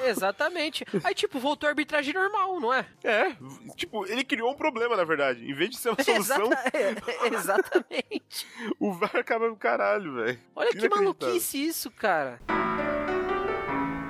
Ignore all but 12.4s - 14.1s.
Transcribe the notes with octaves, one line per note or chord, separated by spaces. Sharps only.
A1 A2 F#3 E4
D4
F#4
G4
A4
D2 C#3 E3